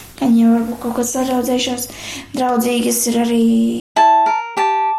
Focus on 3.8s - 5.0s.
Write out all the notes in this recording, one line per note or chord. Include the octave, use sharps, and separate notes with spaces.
E4 A5
A#4
G4 A5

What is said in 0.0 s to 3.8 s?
Gan jau varbūt kaut kāds sadraudzējušās draudzīgas ir arī